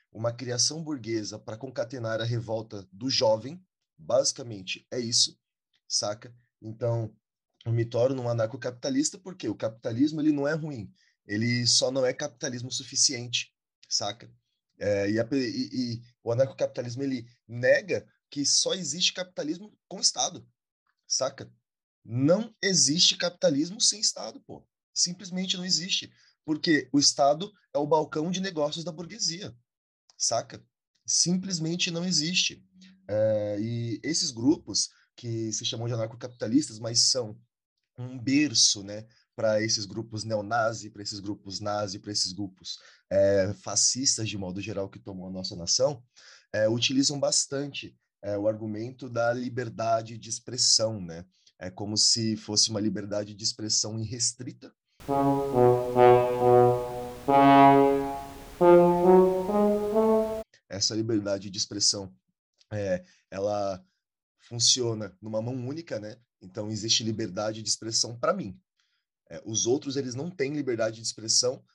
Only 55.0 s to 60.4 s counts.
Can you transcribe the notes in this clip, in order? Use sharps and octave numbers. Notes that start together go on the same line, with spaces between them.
C#3
B2
B2
B2
C#3
F3
F#3
G#3
A3